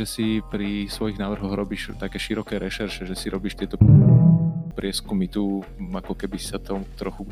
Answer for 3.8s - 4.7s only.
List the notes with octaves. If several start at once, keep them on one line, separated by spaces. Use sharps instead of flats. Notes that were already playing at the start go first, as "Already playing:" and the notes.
G#2
D3
G3
B2
E3